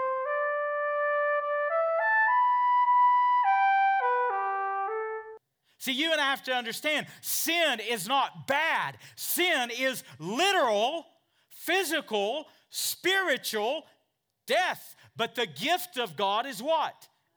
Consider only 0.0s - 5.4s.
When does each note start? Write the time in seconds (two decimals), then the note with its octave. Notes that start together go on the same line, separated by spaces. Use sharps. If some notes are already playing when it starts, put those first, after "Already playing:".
Already playing: C5
0.26 D5
1.41 D5
1.70 E5
2.00 A5
2.28 B5
2.86 B5
3.44 G5
4.01 B4
4.30 G4
4.88 A4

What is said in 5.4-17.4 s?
See, you and I have to understand sin is not bad. Sin is literal, physical, spiritual death. But the gift of God is what?